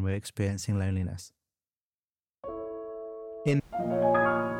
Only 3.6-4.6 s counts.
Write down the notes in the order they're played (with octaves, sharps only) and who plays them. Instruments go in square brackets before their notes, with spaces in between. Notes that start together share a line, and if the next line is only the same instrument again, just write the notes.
[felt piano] F5
A#2 F3 D#5
C#5 F5
D#5 G#5
D#6 G#6
C#6 F6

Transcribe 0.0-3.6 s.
we're experiencing loneliness. In